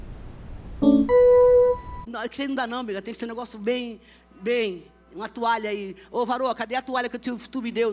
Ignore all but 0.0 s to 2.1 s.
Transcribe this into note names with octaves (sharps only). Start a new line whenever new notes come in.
A3 C#4 D4
B4 B5